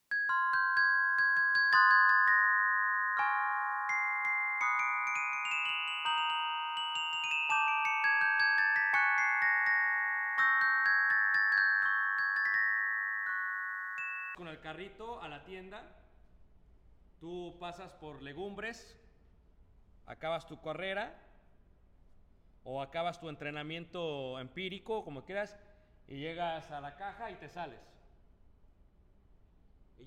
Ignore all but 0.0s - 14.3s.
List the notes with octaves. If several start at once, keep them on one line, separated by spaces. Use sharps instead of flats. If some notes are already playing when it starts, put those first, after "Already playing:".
G#6
C6 F6
G6
G#6
G#6
G#6
G#6
C6 D#6 F#6 A6
G#6
A6
A#6
G#5 C#6 F6
C7
C7
B5 D#6 F#6 C#7
D7
D7
D#7
D7
F7
E7
F#7
F7
F#7
A#5 D#6 G6 F#7
F7
F#7
F#7
F7
F7
D#7
E7
A5 D6 G6 E7
D7
C#7
G#6
G6
G#6
A6
B6
G#5 C#6 F#6 C#7
C7
A#6
A#6
C#6 E6 G6 A#6
G6
G#6
A6
A6
G#6
G6
C#6 E6 G6
G#6
A6
B6
A#6
C#6 F#6
E7